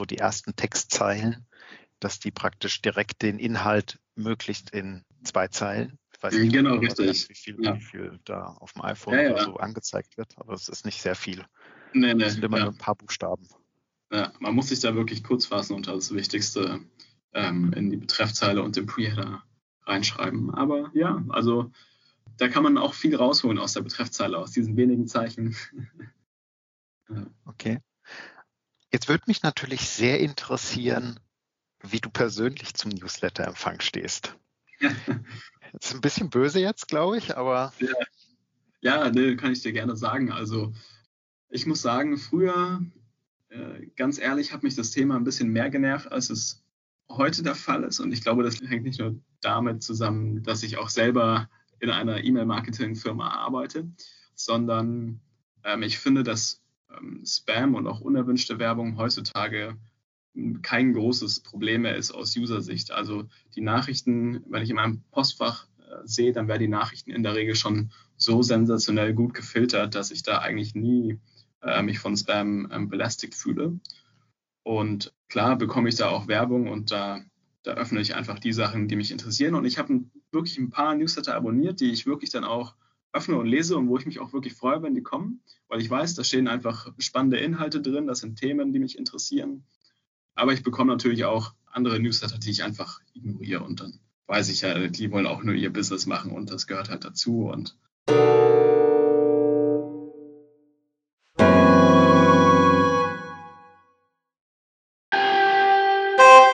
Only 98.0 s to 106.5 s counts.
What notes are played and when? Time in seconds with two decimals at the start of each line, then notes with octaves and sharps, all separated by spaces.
98.08 B2 D3 D#3
101.39 F#2 E3 A#3 C4 B4 G#5 C#6
105.13 G4 G#5
106.19 G4 C5 G5